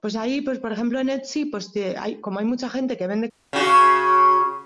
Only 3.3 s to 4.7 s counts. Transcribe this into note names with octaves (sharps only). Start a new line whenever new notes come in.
C#3 F#4